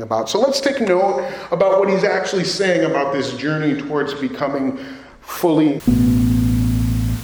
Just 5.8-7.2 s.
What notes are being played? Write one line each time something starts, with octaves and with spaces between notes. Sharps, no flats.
A1 B2 A3 B3